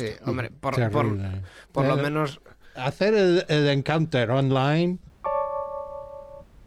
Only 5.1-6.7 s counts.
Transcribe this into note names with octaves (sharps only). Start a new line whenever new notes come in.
C#5 D5 A5 C#6 D6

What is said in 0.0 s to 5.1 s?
Sí, hombre, por, Terrible. por, por lo menos hacer el, el encounter online.